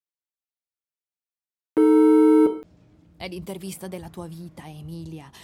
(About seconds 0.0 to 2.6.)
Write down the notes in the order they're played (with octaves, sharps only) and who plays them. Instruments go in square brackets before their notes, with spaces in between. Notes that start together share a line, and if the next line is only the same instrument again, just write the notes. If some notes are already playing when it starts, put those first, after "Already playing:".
[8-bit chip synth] D#4 A4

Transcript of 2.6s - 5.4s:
È l'intervista della tua vita, Emilia.